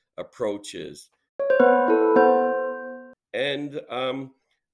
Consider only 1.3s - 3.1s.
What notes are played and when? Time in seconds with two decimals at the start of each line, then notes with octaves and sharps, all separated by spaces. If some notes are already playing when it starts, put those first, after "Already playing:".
1.39 C#5
1.50 C5
1.60 B3 B4
1.88 E4 A4
2.16 B3 C5